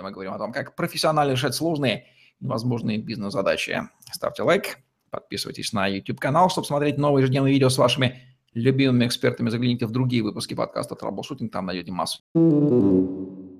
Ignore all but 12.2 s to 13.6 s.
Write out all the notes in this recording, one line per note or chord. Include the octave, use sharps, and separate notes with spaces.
E3
D3
D3
B2
G2
F#2